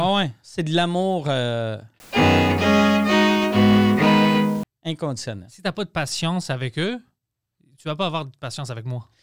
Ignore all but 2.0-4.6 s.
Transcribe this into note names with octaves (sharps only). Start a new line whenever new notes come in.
F#2 D#3 F#3 B3 G#4
G#3 C#4 G#4 D#5
G#3 D#4 F#4 D#5
G#2 G#3 B3 F#4
D#3 G#3 B3 D#4 B4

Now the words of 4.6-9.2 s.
inconditionnel. Si t'as pas de patience avec eux, tu vas pas avoir de patience avec moi.